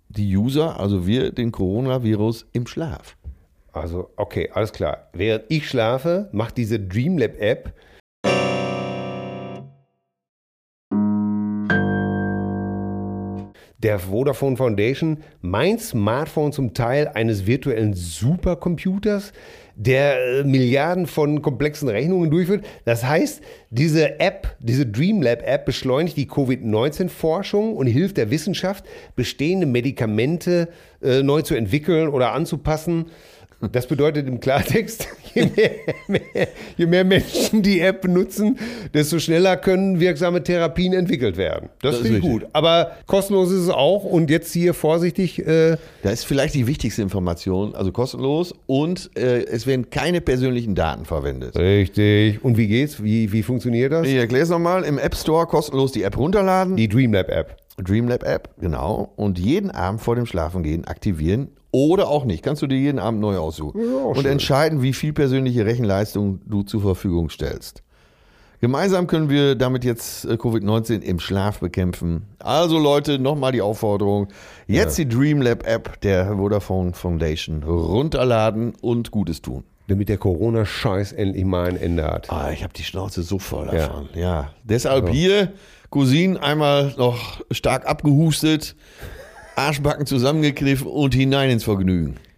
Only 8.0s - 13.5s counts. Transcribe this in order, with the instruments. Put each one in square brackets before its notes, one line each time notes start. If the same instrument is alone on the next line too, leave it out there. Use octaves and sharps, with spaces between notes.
[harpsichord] G2 C3 F#3 G4
[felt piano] G#2
G1 G6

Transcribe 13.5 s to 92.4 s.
der Vodafone Foundation mein Smartphone zum Teil eines virtuellen Supercomputers, der äh, Milliarden von komplexen Rechnungen durchführt. Das heißt, diese App, diese Dreamlab-App beschleunigt die Covid-19-Forschung und hilft der Wissenschaft, bestehende Medikamente äh, neu zu entwickeln oder anzupassen. Das bedeutet im Klartext, je mehr, mehr, je mehr Menschen die App benutzen, desto schneller können wirksame Therapien entwickelt werden. Das, Das ist finde ich gut. Aber kostenlos ist es auch. Und jetzt hier vorsichtig, äh, Da ist vielleicht die wichtigste Information, also kostenlos und äh, es werden keine persönlichen Daten verwendet. Richtig. Und wie geht's? Wie, wie funktioniert das? Ich erkläre es nochmal. Im App Store kostenlos die App runterladen. Die Dreamlab-App. Dreamlab App, genau. Und jeden Abend vor dem Schlafengehen aktivieren oder auch nicht. Kannst du dir jeden Abend neu aussuchen. und schön. entscheiden, wie viel persönliche Rechenleistung du zur Verfügung stellst. Gemeinsam können wir damit jetzt äh, Covid-19 im Schlaf bekämpfen. Also Leute, nochmal die Aufforderung. Jetzt die Dreamlab App der Vodafone Foundation runterladen und Gutes tun. Damit der Corona-Scheiß endlich mal ein Ende hat. Ah, ich habe die Schnauze so voll davon. Ja. Deshalb hier, Cousin, einmal noch stark abgehustet, Arschbacken zusammengekniffen und hinein ins Vergnügen.